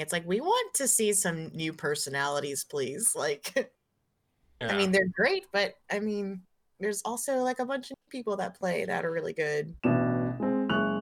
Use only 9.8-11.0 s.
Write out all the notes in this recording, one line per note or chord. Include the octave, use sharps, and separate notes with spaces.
A1 B2 D4 E7
G#3 C4
F#1 G#3 C#6 F#6 F7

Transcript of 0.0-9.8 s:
It's like we want to see some new personalities, please. Like, I mean, they're great, but I mean, there's also like a bunch of people that play that are really good.